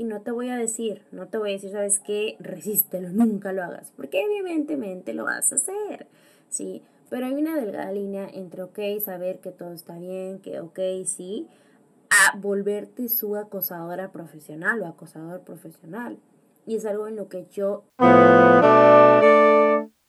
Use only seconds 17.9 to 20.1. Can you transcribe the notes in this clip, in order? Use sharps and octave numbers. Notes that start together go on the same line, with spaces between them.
A2 F3 B3
B2 A3 D4 A4 D5
A3 D4 A4 D5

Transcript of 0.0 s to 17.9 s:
no te voy a decir, no te voy a decir, ¿sabes qué? Resístelo, nunca lo hagas, porque evidentemente lo vas a hacer, ¿sí? Pero hay una delgada línea entre, ok, saber que todo está bien, que, ok, sí, a volverte su acosadora profesional o acosador profesional. Y es algo en lo que yo